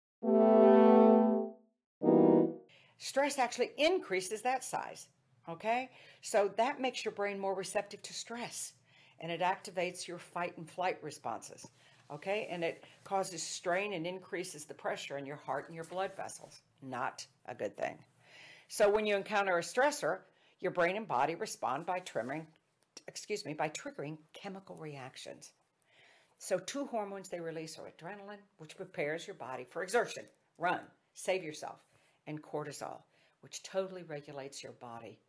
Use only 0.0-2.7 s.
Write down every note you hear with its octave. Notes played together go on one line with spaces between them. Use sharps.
A3 B3 G4
E3 G3 A#3 B3 D#4 F#4